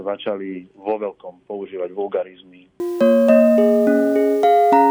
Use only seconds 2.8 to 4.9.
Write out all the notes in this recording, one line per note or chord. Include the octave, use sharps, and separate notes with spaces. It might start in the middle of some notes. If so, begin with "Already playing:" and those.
Already playing: F4
A#3 C#5
A#3 D#5
G#4
C#4
G#4
G#4 F5
C#4 A#5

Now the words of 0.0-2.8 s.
začali vo veľkom používať vulgarizmy,